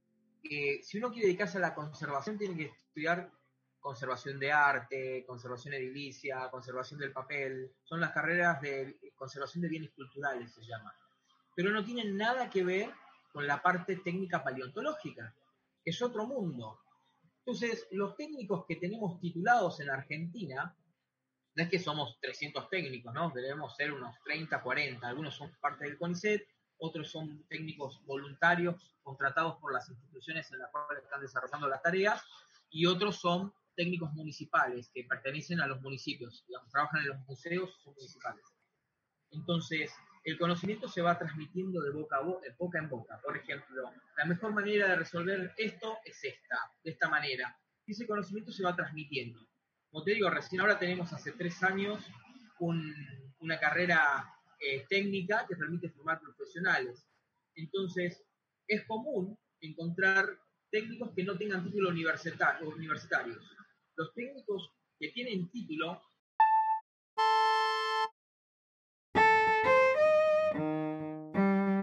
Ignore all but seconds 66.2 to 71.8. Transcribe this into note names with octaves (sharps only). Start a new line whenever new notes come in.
A5
A4 A5 C6
A4
C5
D#5
D#3
G3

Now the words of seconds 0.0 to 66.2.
Eh, si uno quiere dedicarse a la conservación, tiene que estudiar conservación de arte, conservación edilicia, conservación del papel, son las carreras de conservación de bienes culturales, se llama. Pero no tienen nada que ver con la parte técnica paleontológica, es otro mundo. Entonces, los técnicos que tenemos titulados en Argentina, no es que somos 300 técnicos, ¿no? Debemos ser unos 30, 40, algunos son parte del CONICET, otros son técnicos voluntarios contratados por las instituciones en las cuales están desarrollando las tareas, y otros son técnicos municipales que pertenecen a los municipios, digamos, trabajan en los museos, son municipales. Entonces, el conocimiento se va transmitiendo de boca, a boca, de boca en boca. Por ejemplo, la mejor manera de resolver esto es esta, de esta manera. Ese conocimiento se va transmitiendo. Como te digo, recién ahora tenemos hace tres años una carrera eh, técnica que permite formar profesionales. Entonces, es común encontrar técnicos que no tengan título universitarios los técnicos que tienen título,